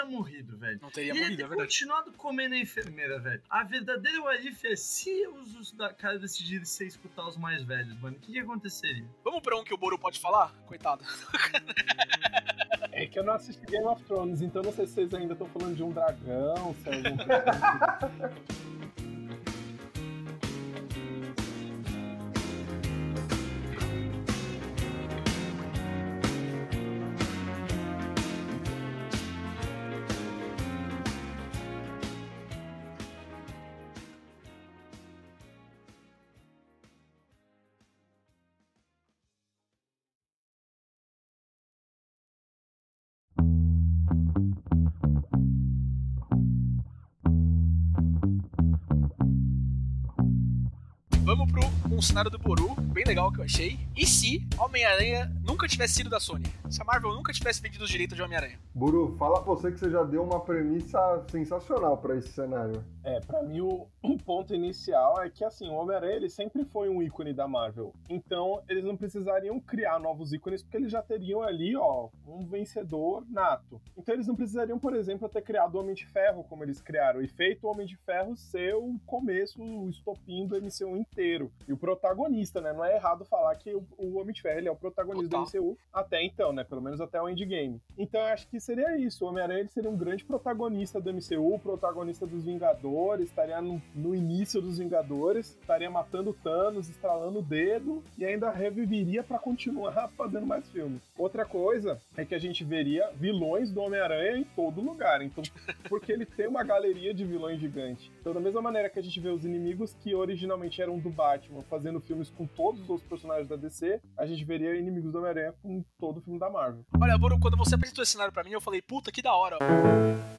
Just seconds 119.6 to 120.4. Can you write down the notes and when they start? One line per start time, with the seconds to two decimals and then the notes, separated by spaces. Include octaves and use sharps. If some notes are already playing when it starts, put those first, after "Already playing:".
Already playing: C#3
119.69 E3
119.84 A2